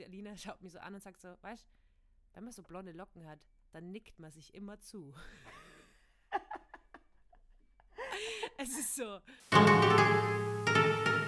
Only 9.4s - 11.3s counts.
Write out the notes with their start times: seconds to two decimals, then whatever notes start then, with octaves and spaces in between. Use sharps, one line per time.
9.52 A2 F3 G#3 F#4
9.67 F#4
9.82 G4
9.90 A4
9.98 G#4
10.67 A#4
10.75 A4
11.06 A#4